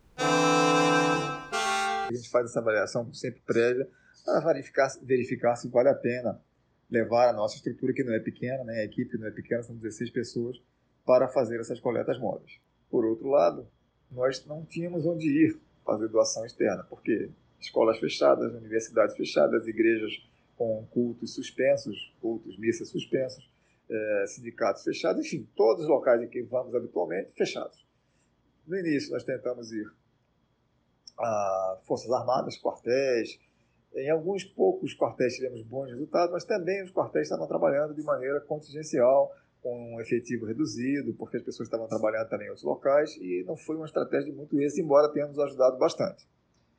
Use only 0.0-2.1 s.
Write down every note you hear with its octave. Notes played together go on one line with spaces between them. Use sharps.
D3 E3 C4
A3 G4 F5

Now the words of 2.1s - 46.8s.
A gente faz essa avaliação sempre prévia para verificar, verificar se vale a pena levar a nossa estrutura, que não é pequena, né? a equipe não é pequena, são 16 pessoas, para fazer essas coletas móveis. Por outro lado, nós não tínhamos onde ir fazer doação externa, porque escolas fechadas, universidades fechadas, igrejas com cultos suspensos, cultos, missas suspensos, é, sindicatos fechados, enfim, todos os locais em que vamos habitualmente fechados. No início, nós tentamos ir a Forças Armadas, quartéis, em alguns poucos quartéis tivemos bons resultados, mas também os quartéis estavam trabalhando de maneira contingencial, com um efetivo reduzido, porque as pessoas estavam trabalhando também em outros locais e não foi uma estratégia de muito êxito, embora tenha nos ajudado bastante.